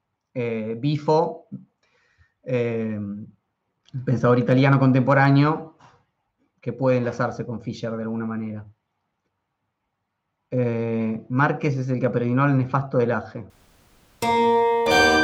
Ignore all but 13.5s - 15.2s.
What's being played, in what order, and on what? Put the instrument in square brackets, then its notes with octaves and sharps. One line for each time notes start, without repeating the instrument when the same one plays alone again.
[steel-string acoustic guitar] A#3
[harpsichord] D#2 B3 [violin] D6 G6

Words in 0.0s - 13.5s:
Eh, Bifo, eh, pensador italiano contemporáneo, que puede enlazarse con Fisher de alguna manera. Eh, Márquez es el que apredinó el nefasto del Aje.